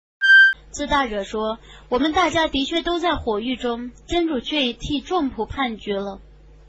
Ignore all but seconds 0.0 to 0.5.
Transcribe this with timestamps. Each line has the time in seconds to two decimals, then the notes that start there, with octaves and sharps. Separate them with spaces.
0.23 G6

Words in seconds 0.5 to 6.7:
自大者说：“我们大家的确都在火狱中，真主却已替众仆判决了。”